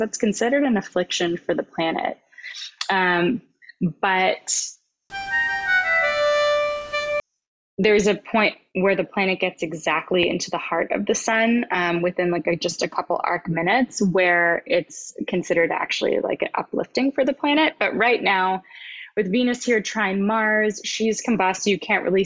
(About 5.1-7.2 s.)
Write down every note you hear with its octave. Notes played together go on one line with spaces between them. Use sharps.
G5
A#5
G5
F#5
E5
D5
D5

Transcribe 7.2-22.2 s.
there's a point where the planet gets exactly into the heart of the sun um, within like a, just a couple arc minutes where it's considered actually like uplifting for the planet. But right now with venus here trine mars she's combust you can't really